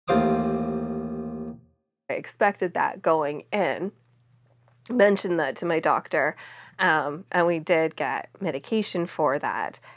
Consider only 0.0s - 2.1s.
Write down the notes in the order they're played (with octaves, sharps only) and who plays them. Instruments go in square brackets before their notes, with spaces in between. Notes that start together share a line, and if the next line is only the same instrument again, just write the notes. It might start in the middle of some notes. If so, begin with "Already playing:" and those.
[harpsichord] A1 D#2 F4 C5 D6 D#6